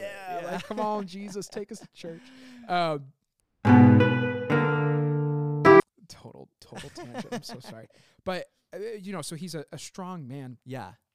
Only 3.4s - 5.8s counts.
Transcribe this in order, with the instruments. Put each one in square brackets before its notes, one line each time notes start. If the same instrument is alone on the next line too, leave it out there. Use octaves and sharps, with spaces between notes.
[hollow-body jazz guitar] G#2 B2 B3
B4
D3 A#3
[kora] E4 G4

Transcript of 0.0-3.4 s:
it." yeah, Yeah. like come on, Jesus, take us to church. Um,